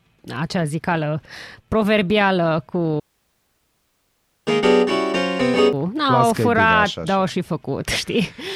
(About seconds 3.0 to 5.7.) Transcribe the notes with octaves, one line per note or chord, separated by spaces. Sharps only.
D#3 G#3 A#3 D#4
F#3 B3 D4 G4 G#4 F5
G3 C#4 E4 F#4
F#3 C#4 F4 C5
C3 B3 C4
G3 B3 C#4 D#4 G#4